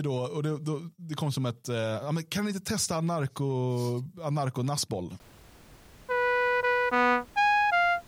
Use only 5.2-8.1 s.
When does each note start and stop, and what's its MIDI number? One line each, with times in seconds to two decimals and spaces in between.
6.10 6.61 71
6.63 6.87 71
6.91 7.19 59
7.37 7.70 80
7.72 7.95 77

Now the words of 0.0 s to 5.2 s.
då, och det, då, det kom som ett, eh, ja, men kan ni inte testa anarko, anarkonasboll?